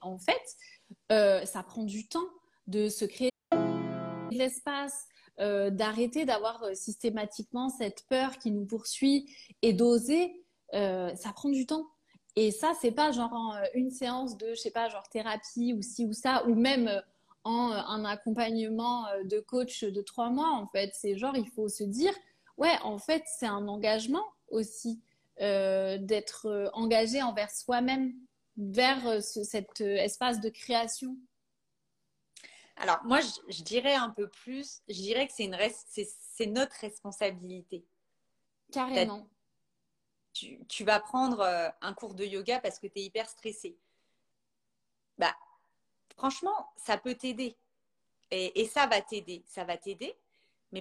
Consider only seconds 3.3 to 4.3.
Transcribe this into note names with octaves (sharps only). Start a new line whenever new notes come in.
C3 F3 G#3 E4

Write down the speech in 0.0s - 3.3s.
en fait, euh, ça prend du temps de se créer